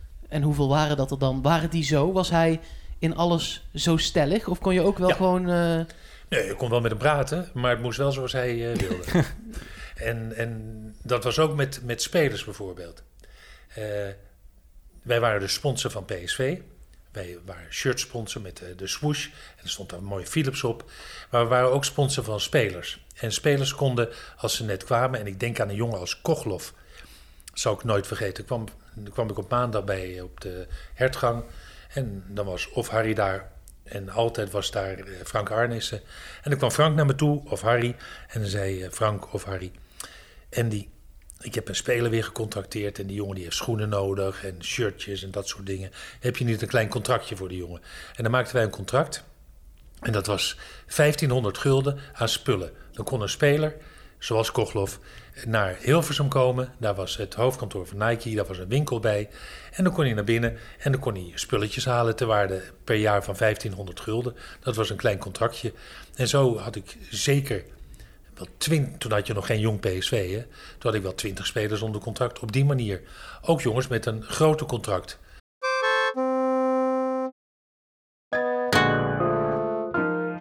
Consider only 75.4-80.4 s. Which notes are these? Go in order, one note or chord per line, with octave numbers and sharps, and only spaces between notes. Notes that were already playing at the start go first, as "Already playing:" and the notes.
C5 D6
A4 C5 C#6
C4
B3 D#5 G#6 A6
A#1 B2 D3 G#3 F#4 F#6
A3 F4 C5 D#6
F3 D#4 F4 A#4 F6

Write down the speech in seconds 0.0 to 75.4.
en hoeveel waren dat er dan, waren die zo? Was hij in alles zo stellig? Of kon je ook wel Ja. gewoon... eh, Nee, je kon wel met hem praten, maar het moest wel zoals hij eh, wilde. en, en dat was ook met, met spelers bijvoorbeeld. Eh, wij waren de sponsor van PSV. Wij waren shirtsponsor met de, de swoosh. En er stond daar een mooie Philips op. Maar we waren ook sponsor van spelers. En spelers konden, als ze net kwamen... en ik denk aan een jongen als Koglof... zou ik nooit vergeten. Kwam, kwam ik op maandag bij op de hertgang... en dan was of Harry daar... en altijd was daar eh, Frank Arnissen. En dan kwam Frank naar me toe, of Harry... en dan zei eh, Frank of Harry... Andy, ik heb een speler weer gecontracteerd en die jongen die heeft schoenen nodig en shirtjes en dat soort dingen. Heb je niet een klein contractje voor die jongen? En dan maakten wij een contract en dat was 1500 gulden aan spullen. Dan kon een speler, zoals Koglof, naar Hilversum komen. Daar was het hoofdkantoor van Nike, daar was een winkel bij. En dan kon hij naar binnen en dan kon hij spulletjes halen ter waarde per jaar van 1500 gulden. Dat was een klein contractje. En zo had ik zeker toen had je nog geen jong PSV. Hè? Toen had ik wel twintig spelers onder contract op die manier. Ook jongens met een groter contract.